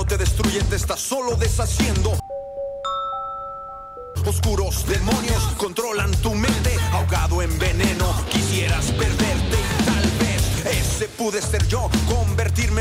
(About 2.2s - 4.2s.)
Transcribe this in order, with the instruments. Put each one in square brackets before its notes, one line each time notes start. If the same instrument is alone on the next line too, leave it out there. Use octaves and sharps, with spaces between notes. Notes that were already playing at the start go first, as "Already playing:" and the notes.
Already playing: [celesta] G5
C#5
C#5
[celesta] C#6 [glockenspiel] E6
[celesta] G5
C#5
G5
B4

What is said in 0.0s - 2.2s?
te destruye, te está solo deshaciendo.